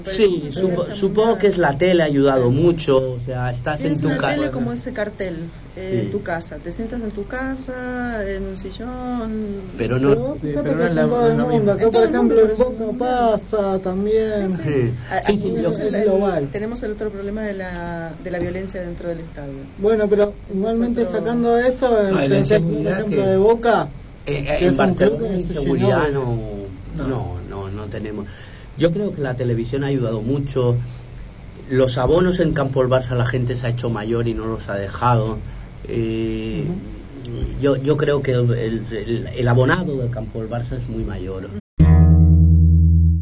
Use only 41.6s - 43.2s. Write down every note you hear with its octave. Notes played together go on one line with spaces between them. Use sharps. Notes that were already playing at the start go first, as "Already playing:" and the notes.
E2 D#3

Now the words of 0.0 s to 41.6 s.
sí, supo- supongo mundial. que es la tele ha ayudado mucho, o sea, estás en Tienes tu una casa. tele como ese cartel, eh, Sí. tu casa. Te sientas en tu casa, en un sillón. Pero Pero no, Sí, pero no es es en la- no el es mismo. Acá, En por el ejemplo, en es Boca pasa también. Sí, sí. Sí. Sí, sí, tenemos el- Es global. Tenemos el otro problema de la, de la violencia dentro del estadio. Bueno, pero es igualmente otro- sacando eso, el inseguridad ejemplo que- de Boca, Eh, eh, que en es un Barcelona club que en se seguridad llenó no, no, no, tenemos. Yo creo que la televisión ha ayudado mucho. Los abonos en Campo del Barça la gente se ha hecho mayor y no los ha dejado. Eh, yo, yo creo que el, el- el abonado del Campo del Barça es muy mayor.